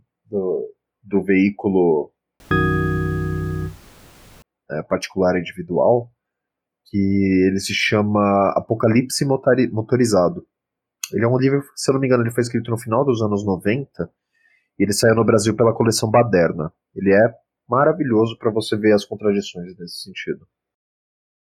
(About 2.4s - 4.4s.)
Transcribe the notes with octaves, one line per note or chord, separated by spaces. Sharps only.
A#1 F#2 D#3 F#4 D#6 G#6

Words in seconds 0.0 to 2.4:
do, do veículo